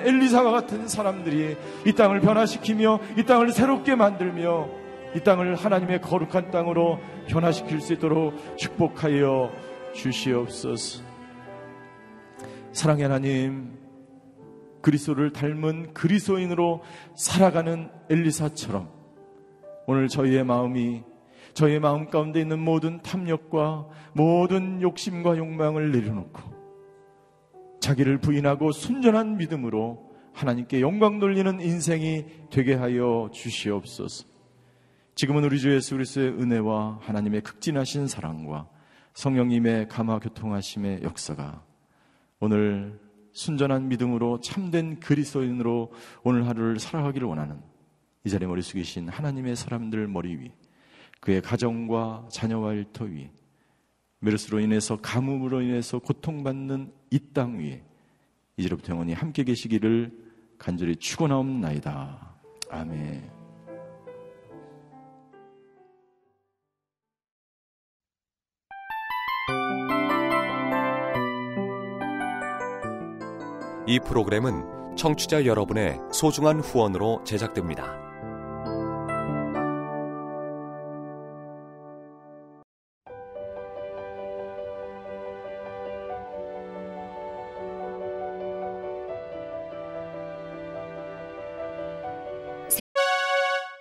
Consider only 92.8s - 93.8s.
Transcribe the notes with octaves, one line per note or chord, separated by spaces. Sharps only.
C#5 F#5